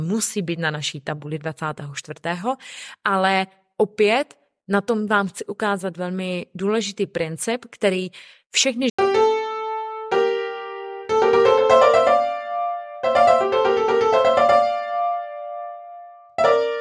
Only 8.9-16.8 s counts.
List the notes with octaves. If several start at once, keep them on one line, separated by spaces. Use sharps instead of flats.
G4
A4
G4 A#4
A4
G4 A#4
G4 A#4
A4 C5
A4 C5
C5 E5
A#4 D5
C5 E5
D5 F5
C5 E5
D5 F5
C5 E5
G4
A4 C5
G4 A#4
A4
G4 A#4
A4
C5 E5
C5 E5
D5 F5
D5 F5
E5
A#4 D5